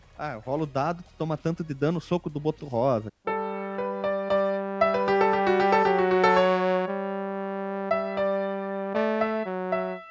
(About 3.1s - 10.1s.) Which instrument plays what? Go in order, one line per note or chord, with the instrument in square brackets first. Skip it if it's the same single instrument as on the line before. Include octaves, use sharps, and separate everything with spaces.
[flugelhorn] G3 [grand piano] A4
[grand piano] B4
D5
[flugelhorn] G3 [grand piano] D5
[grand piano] E5
B4
G4
A4
G4
F#4
G4
A4
[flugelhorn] F#3 [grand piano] G4
[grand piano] F#4
F#4
A4
C#5
[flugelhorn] G3
[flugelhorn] G3 [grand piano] E5
[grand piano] D5
[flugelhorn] A3 [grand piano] D5
[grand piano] E5
[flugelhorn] F#3
[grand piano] E5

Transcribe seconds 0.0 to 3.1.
Ah, rola o dado, toma tanto de dano, soco do boto rosa.